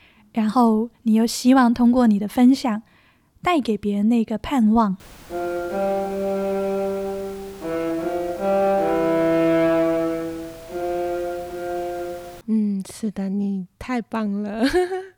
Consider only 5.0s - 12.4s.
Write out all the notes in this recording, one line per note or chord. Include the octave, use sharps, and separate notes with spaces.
F3
G3
G3
E3
F3
G3
E3
F3
F3